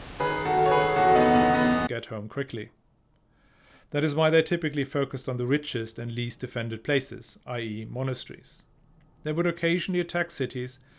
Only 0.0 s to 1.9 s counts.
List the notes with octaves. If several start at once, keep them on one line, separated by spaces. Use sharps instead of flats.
D#3 G#4 B4
F#4 A4
D#3
C#5
G#4 B4
E2 F#4 A4
B3 D#4
E2 B3
B3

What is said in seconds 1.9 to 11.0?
get home quickly. That is why they typically focused on the richest and least defended places, i.e., monasteries. They would occasionally attack cities,